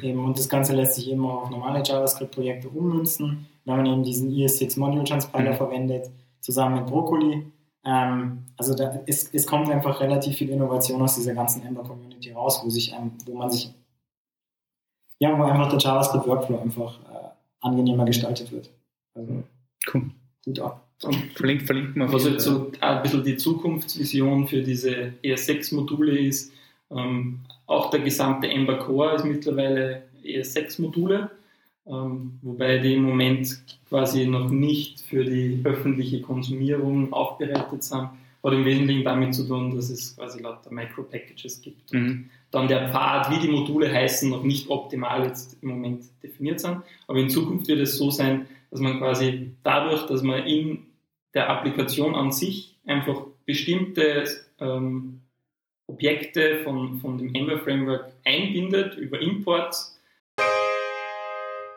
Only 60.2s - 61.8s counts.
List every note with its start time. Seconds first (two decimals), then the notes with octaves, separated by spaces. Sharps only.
60.38 G#4 C5 D#5 D#6 D7